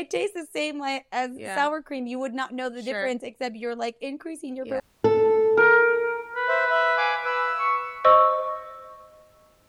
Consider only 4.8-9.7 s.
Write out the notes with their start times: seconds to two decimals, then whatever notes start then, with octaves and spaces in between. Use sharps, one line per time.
5.04 A4
5.57 A#4
6.36 B4
6.48 C5 E5
6.70 E5
6.97 F5 G#5 D6
7.25 B4 E6
7.59 C#6
8.04 C5 D#5 C#6 E6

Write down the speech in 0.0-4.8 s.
It tastes the same like as Yeah. sour cream. You would not know the Sure. difference except you're like increasing your Yeah.